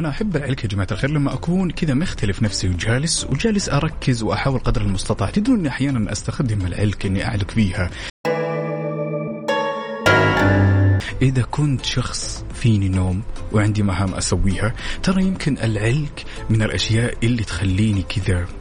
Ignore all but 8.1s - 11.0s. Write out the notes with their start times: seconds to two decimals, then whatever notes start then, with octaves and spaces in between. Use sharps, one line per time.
8.25 D#3 E3 A3 D5
9.48 A3 A4 A#4 C#5
10.06 G#1 F#3 C4 C#4 D#4 E4 A#4 F5
10.37 G2 D4 G#4 A6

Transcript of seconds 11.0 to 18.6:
إذا كنت شخص فيني نوم وعندي مهام أسويها ترى يمكن العلك من الأشياء اللي تخليني كذا